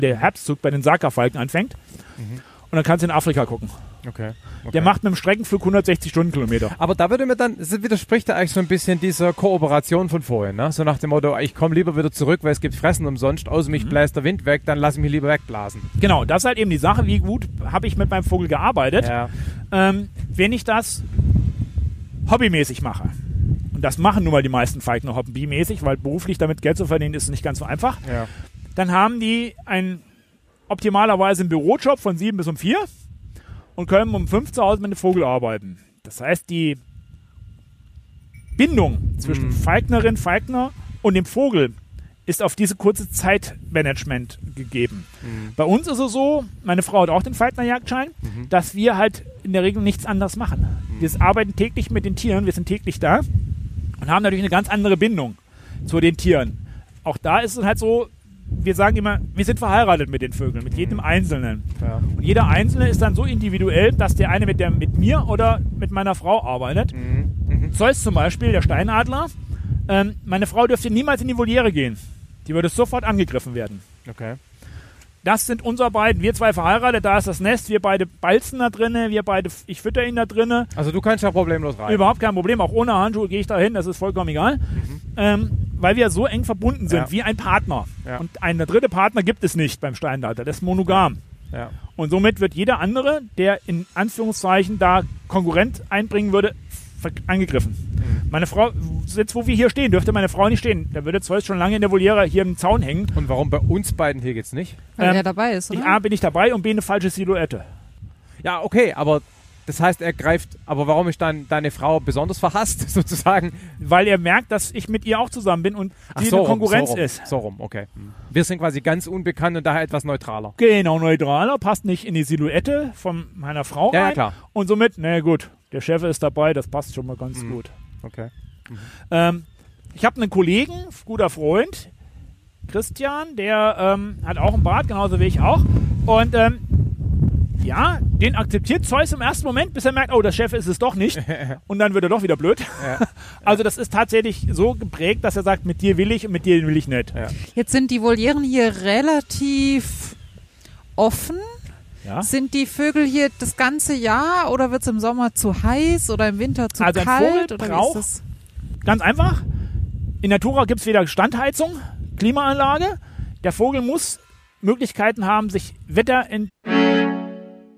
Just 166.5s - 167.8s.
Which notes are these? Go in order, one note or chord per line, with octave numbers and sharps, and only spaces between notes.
F#3 A3 C#4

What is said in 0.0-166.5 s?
der Herbstzug bei den Saka-Falken anfängt. Und dann kannst du in Afrika gucken. Okay. okay. Der macht mit dem Streckenflug 160 Stundenkilometer. Aber da würde mir dann, das widerspricht ja eigentlich so ein bisschen dieser Kooperation von vorhin, ne? So nach dem Motto, ich komme lieber wieder zurück, weil es gibt Fressen umsonst, außer mich bläst der Wind weg, dann lass ich mich lieber wegblasen. Genau, das ist halt eben die Sache, wie gut habe ich mit meinem Vogel gearbeitet. Ja. ähm, wenn ich das hobbymäßig mache, und das machen nun mal die meisten Falkner hobbymäßig, weil beruflich damit Geld zu verdienen ist nicht ganz so einfach, Ja. dann haben die ein optimalerweise einen Bürojob von 7 bis um 4 und können um 5 zu Hause mit dem Vogel arbeiten. Das heißt, die Bindung zwischen Falknerin, Falkner und dem Vogel ist auf diese kurze Zeitmanagement gegeben. Bei uns ist es so, meine Frau hat auch den Falknerjagdschein, dass wir halt in der Regel nichts anderes machen. Wir arbeiten täglich mit den Tieren, wir sind täglich da und haben natürlich eine ganz andere Bindung zu den Tieren. Auch da ist es halt so, wir sagen immer, wir sind verheiratet mit den Vögeln, mit jedem Einzelnen. Ja. Und jeder Einzelne ist dann so individuell, dass der eine mit, der, mit mir oder mit meiner Frau arbeitet. Zeus zum Beispiel, der Steinadler, ähm, meine Frau dürfte niemals in die Voliere gehen. Die würde sofort angegriffen werden. Okay. Das sind unsere beiden, wir zwei verheiratet, da ist das Nest, wir beide balzen da drinnen, wir beide, ich fütter ihn da drinnen. Also du kannst ja problemlos rein. Überhaupt kein Problem, auch ohne Handschuhe gehe ich da hin, das ist vollkommen egal. Ähm, weil wir so eng verbunden sind, Ja. wie ein Partner. Ja. Und einen dritte Partner gibt es nicht beim Steinadler, das ist monogam. Ja. Und somit wird jeder andere, der in Anführungszeichen da Konkurrent einbringen würde, angegriffen. Mhm. Meine Frau, jetzt wo wir hier stehen, dürfte meine Frau nicht stehen. Da würde Zeus schon lange in der Voliere hier im Zaun hängen. Und warum bei uns beiden hier geht's nicht? Weil Ähm, er dabei ist, Ich, oder? A, bin ich dabei und B, eine falsche Silhouette. Ja, okay, aber das heißt, er greift, aber warum ist dann deine Frau besonders verhasst, sozusagen? Weil er merkt, dass ich mit ihr auch zusammen bin und Ach, die so eine rum, Konkurrenz so rum, ist. So rum, okay. Wir sind quasi ganz unbekannt und daher etwas neutraler. Genau, neutraler, passt nicht in die Silhouette von meiner Frau Ja, ja, rein. klar. Und somit, na gut, der Chef ist dabei, das passt schon mal ganz Mhm. gut. Okay. Ähm, ich habe einen Kollegen, guter Freund, Christian, der ähm, hat auch einen Bart, genauso wie ich auch. Und ähm, ja, den akzeptiert Zeus im ersten Moment, bis er merkt, oh, der Chef ist es doch nicht. Und dann wird er doch wieder blöd. Also das ist tatsächlich so geprägt, dass er sagt, mit dir will ich und mit dir will ich nicht. Ja. Jetzt sind die Volieren hier relativ offen. Ja. Sind die Vögel hier das ganze Jahr oder wird es im Sommer zu heiß oder im Winter zu Also ein kalt? Vogel oder wie braucht- ist das? Ganz einfach. In Natura gibt es weder Standheizung, Klimaanlage. Der Vogel muss Möglichkeiten haben, sich Wetter